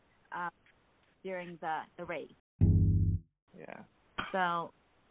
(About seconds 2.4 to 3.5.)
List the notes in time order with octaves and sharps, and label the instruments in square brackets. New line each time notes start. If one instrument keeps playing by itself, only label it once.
[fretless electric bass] G1 E2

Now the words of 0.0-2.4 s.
uh, during the the race.